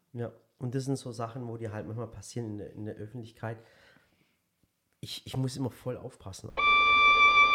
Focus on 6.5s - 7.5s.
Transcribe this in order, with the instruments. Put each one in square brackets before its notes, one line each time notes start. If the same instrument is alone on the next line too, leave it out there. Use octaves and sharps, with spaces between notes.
[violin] D6